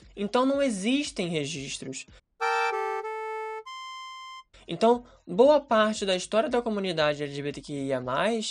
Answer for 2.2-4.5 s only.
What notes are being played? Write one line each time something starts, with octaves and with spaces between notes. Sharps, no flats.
A#4 G5 A5 D6 E6
G4 A4
A4
C6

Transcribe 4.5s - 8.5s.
Então, boa parte da história da comunidade LGBTQIA+,